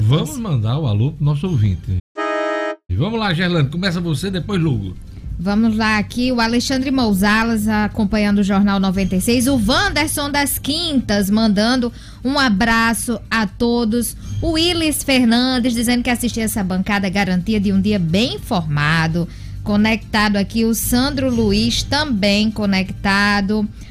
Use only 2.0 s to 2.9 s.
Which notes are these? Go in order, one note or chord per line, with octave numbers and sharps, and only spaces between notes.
D#4 E4 G#4 D#5